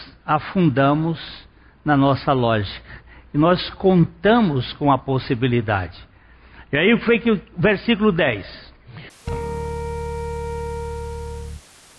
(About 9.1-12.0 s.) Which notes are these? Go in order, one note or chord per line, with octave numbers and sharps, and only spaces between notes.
D1 G1 A#4